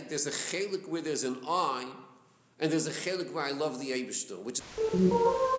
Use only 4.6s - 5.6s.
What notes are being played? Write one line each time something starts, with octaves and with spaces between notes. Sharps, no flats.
A4
F#3
A#4
C5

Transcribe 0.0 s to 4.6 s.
there's a chelik where there's an I, and there's a chelik where I love the Eibishter, which